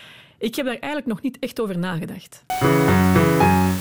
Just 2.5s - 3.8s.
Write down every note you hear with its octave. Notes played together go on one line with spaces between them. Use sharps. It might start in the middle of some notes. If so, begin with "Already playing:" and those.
Already playing: F#5
C#3 E3
F#2
C#3 E3
F#2 G#5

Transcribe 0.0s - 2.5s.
Ik heb daar eigenlijk nog niet echt over nagedacht.